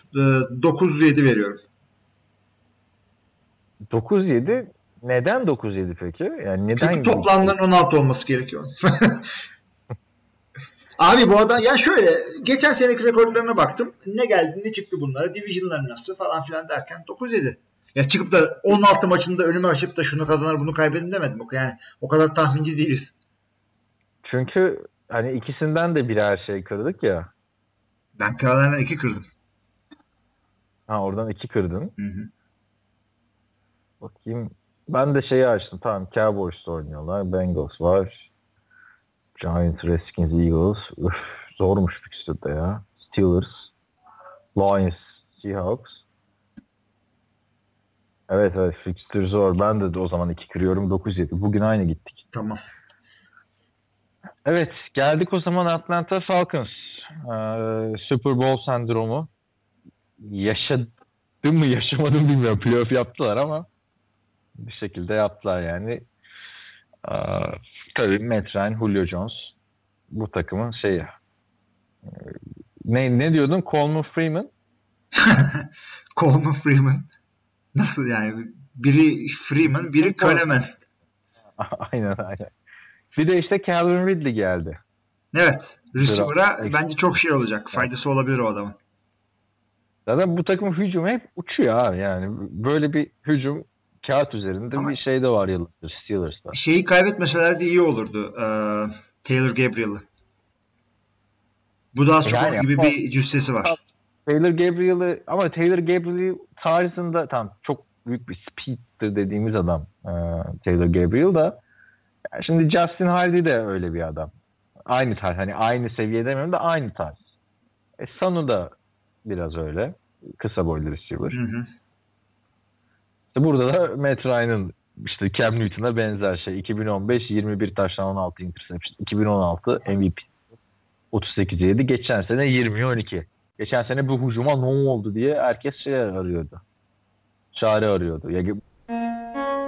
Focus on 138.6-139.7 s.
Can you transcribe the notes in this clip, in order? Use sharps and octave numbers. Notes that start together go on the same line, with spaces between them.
A#3
C#4